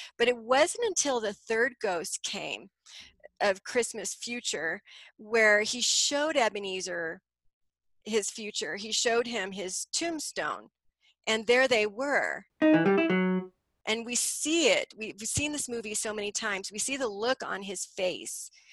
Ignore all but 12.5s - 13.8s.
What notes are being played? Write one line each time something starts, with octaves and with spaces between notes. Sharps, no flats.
D#4
E3
G3
E4
F#3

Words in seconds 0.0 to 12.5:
but it wasn't until the third ghost came of christmas future where he showed ebenezer his future. He showed him his tombstone. And there they were.